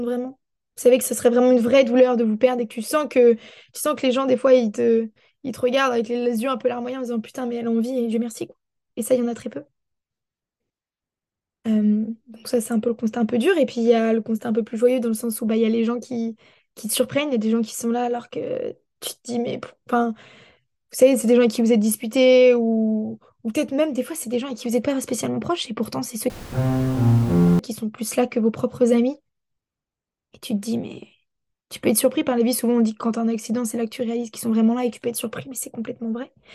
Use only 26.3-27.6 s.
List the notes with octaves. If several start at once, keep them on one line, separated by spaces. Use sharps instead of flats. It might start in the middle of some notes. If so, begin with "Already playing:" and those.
C3
A#2
F2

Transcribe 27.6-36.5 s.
qui sont plus là que vos propres amis. Et tu te dis, mais tu peux être surpris par la vie. Souvent, on dit que quand t'as un accident, c'est là que tu réalises qu'ils sont vraiment là et que tu peux être surpris, mais c'est complètement vrai.